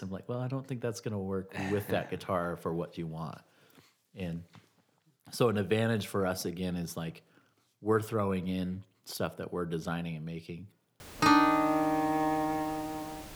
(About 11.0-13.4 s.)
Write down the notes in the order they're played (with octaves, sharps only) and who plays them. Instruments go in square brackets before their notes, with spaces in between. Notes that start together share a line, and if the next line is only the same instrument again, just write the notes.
[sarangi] D#3 [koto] D4 D#4